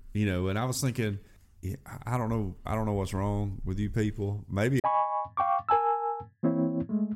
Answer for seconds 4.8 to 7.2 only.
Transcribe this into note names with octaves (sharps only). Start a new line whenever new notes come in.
D#5 G#5 B5 C#6
F5 G5 C#6 D6
A#4 G#5 A5 E6
E3 A#3 C4 E4 C#5
G#3 A3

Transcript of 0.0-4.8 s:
you know, and I was thinking, I don't know. I don't know what's wrong with you people. Maybe